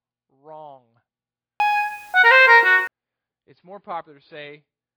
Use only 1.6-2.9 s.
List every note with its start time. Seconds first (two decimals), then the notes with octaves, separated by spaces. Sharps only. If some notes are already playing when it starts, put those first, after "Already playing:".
Already playing: G#5
2.14 F#5
2.24 A#4
2.31 C5
2.47 A#4
2.64 F#4